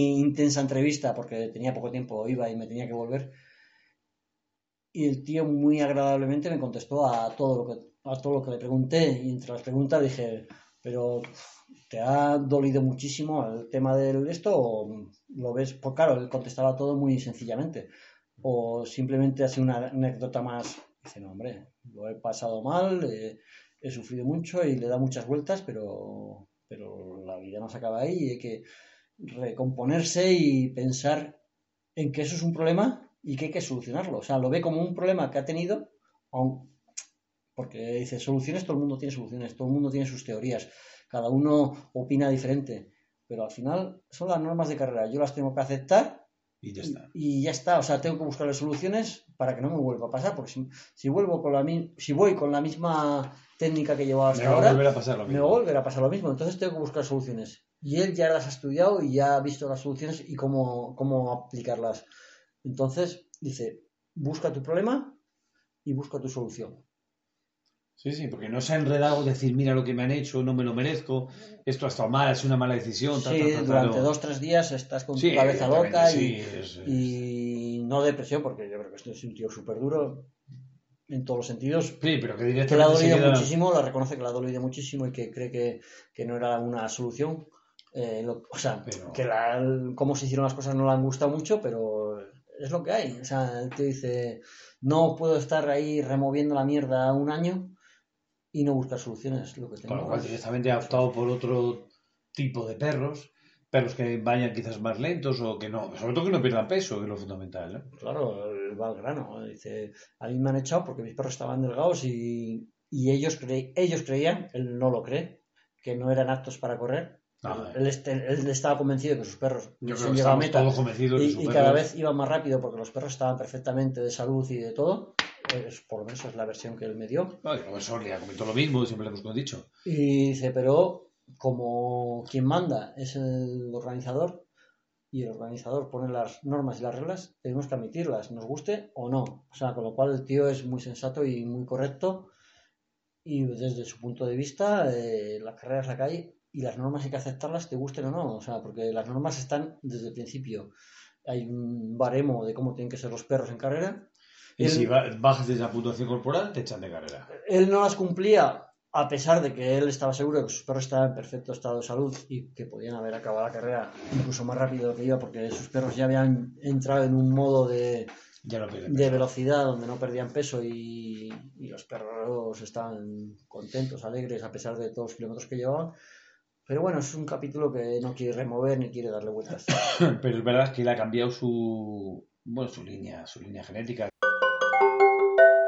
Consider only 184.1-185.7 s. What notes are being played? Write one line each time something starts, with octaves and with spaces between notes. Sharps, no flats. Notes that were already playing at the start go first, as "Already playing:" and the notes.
C5 D6
C5 C6
C5 D6
G5
G4 A5
G4 G5
G4
C5 E5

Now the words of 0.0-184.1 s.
intensa entrevista porque tenía poco tiempo, iba y me tenía que volver. y el tío muy agradablemente me contestó a todo lo que, a todo lo que le pregunté. Y entre las preguntas dije, pero ¿te ha dolido muchísimo el tema del esto lo ves? Pues claro, él contestaba todo muy sencillamente. O simplemente ha sido una anécdota más. Dice, no, hombre, lo he pasado mal, eh, he sufrido mucho y le da muchas vueltas, pero, pero la vida no se acaba ahí y hay que recomponerse y pensar en que eso es un problema y que hay que solucionarlo. O sea, lo ve como un problema que ha tenido, porque dice, soluciones, todo el mundo tiene soluciones, todo el mundo tiene sus teorías, cada uno opina diferente, pero al final son las normas de carrera, yo las tengo que aceptar Y ya está. y ya está, o sea, tengo que buscarle soluciones para que no me vuelva a pasar, porque si, si vuelvo con la si voy con la misma técnica que llevaba hasta Me ahora, volver a pasar lo me mismo. va a volver a pasar lo mismo, entonces tengo que buscar soluciones. Y él ya las ha estudiado y ya ha visto las soluciones y cómo, cómo aplicarlas. Entonces, dice, busca tu problema y busca tu solución. Sí, sí, porque no se ha enredado decir, mira lo que me han hecho, no me lo merezco, esto ha estado mal, es una mala decisión. ta, Sí, ta, ta, durante no. dos, tres días estás con Sí, tu cabeza loca sí, y, es- es- y no depresión, porque yo creo que este es un tío súper duro en todos los sentidos. Sí, pero que Que le ha directamente dolido queda- muchísimo, la reconoce que le ha dolido muchísimo y que cree que, que no era una solución. Eh, lo- o sea, Pero- que la, cómo se hicieron las cosas no le han gustado mucho, pero es lo que hay. O sea, el tío dice, no puedo estar ahí removiendo la mierda un año y no buscar soluciones. Lo que Con lo cual directamente ha optado por otro tipo de perros, perros que vayan quizás más lentos o que no, sobre todo que no pierdan peso, que es lo fundamental. ¿no? Claro, va al grano. Dice, a mí me han echado porque mis perros estaban delgados y, y ellos, cre- ellos creían, él no lo cree, que no eran aptos para correr. Ah, él, este- él estaba convencido de que sus perros Yo creo que a meta todos convencidos de y, y cada vez iban más rápido porque los perros estaban perfectamente de salud y de todo. Es, por lo menos es la versión que él me dio. Bueno, Robert Sorlia comentó lo mismo, siempre lo hemos dicho. Y dice, pero como quien manda es el organizador y el organizador pone las normas y las reglas, tenemos que admitirlas, nos guste o no. O sea, con lo cual el tío es muy sensato y muy correcto y desde su punto de vista eh, la carrera es la hay y las normas hay que aceptarlas, te gusten o no. O sea, porque las normas están desde el principio. Hay un baremo de cómo tienen que ser los perros en carrera. Y Él- si ba- bajas de esa puntuación corporal, te echan de carrera. él no las cumplía a pesar de que él estaba seguro de que sus perros estaban en perfecto estado de salud y que podían haber acabado la carrera incluso más rápido de lo que iba porque sus perros ya habían entrado en un modo de, no de velocidad donde no perdían peso y, y los perros estaban contentos, alegres a pesar de todos los kilómetros que llevaban. Pero bueno, es un capítulo que no quiere remover ni quiere darle vueltas. Pero es verdad que él ha cambiado su bueno su línea, su línea genética ha